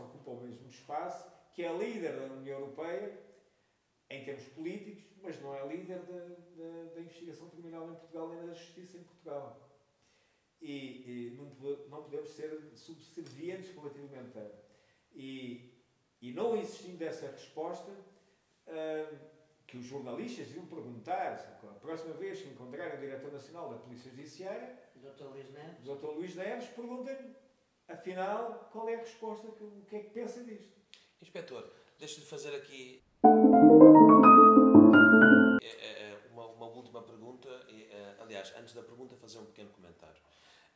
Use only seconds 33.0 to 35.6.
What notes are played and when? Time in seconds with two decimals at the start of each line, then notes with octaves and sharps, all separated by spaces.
33.24 A3 F#5
33.43 C4
33.53 F5
33.61 D#3
33.69 A#4
33.80 D#4 C5
33.95 A#5
34.00 A3
34.09 C#6
34.18 C4
34.23 D#6
34.37 A3
34.56 C4
34.74 A2
34.93 A2 F6
35.12 A3
35.21 F#6
35.31 C4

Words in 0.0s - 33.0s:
ocupa o mesmo espaço, que é líder da União Europeia em termos políticos, mas não é líder da, da, da investigação criminal em Portugal nem da justiça em Portugal. E, e não, não, podemos ser subservientes relativamente a. E, e não existindo essa resposta, uh, que os jornalistas deviam perguntar, a próxima vez que encontrarem o Diretor Nacional da Polícia Judiciária, Dr. Luís Neves, Dr. Luís Neves perguntem afinal, qual é a resposta, o que é que pensa disto. Inspetor, Deixe-lhe fazer aqui